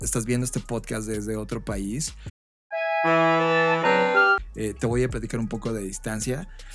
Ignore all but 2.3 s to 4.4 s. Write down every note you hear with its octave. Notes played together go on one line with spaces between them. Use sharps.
E5 G#5
E3
B4 A5
C#2 F#3 C4 D4 B4 A#5
G4 F6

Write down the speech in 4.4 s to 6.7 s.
eh, te voy a platicar un poco de distancia.